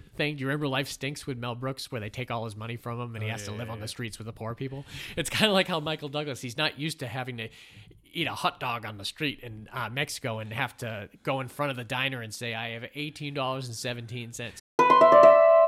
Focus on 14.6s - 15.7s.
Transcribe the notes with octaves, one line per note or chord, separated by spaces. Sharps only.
B4
C6
E5
D5
E5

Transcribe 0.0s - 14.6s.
thing. Do you remember Life Stinks with Mel Brooks where they take all his money from him and he has to live on the streets with the poor people? It's kind of like how Michael Douglas he's not used to having to eat a hot dog on the street in uh, Mexico and have to go in front of the diner and say, "I have eighteen dollars and seventeen cents.